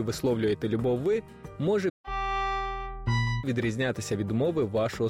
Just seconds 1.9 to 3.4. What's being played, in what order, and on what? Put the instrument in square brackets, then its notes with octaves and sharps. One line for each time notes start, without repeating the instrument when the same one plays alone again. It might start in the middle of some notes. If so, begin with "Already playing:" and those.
[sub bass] E1 [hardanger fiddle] G4
[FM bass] A#2 [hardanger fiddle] B5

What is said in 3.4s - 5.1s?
відрізнятися від мови вашого